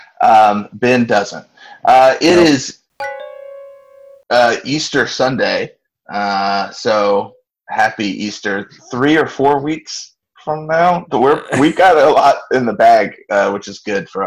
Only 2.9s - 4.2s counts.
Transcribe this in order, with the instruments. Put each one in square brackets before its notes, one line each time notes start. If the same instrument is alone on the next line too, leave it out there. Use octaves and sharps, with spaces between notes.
[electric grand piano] C5 C#5 [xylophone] G#5 F#6 B6
[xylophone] D5